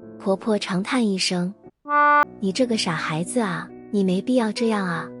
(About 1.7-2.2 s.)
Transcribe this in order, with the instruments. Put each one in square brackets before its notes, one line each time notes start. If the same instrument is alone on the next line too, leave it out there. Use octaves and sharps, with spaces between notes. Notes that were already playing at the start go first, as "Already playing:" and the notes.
[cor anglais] D4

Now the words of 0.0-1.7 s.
婆婆长叹一声